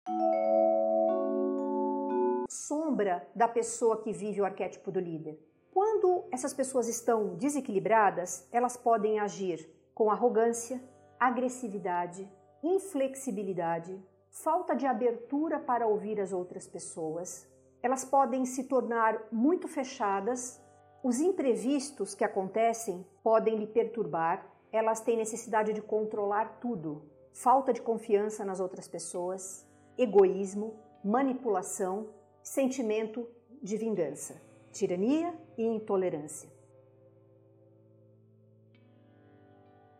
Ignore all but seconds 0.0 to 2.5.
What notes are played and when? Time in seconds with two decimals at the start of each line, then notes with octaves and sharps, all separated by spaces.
0.06 A3 E4 F#5
0.20 E5
0.33 C#5
0.44 C#5
1.08 A3 C#4 F#4
1.58 A5
2.09 B3 F#4